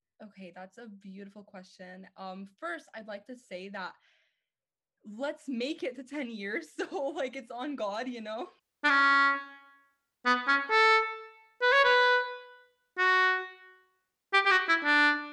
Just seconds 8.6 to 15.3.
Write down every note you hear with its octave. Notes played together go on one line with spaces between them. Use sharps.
D4
C#4
B3
C#4
A4
B4
C#5
B4
F#4
G4
G4
F#4
E4
D4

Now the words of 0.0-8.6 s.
Okay that's a beautiful question. Um first i'd like to say that let's make it to 10 years so like it's on god you know?